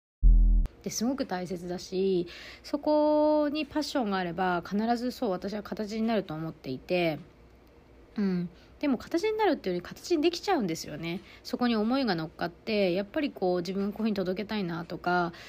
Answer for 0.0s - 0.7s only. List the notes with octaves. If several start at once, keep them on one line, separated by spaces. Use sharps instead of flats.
E1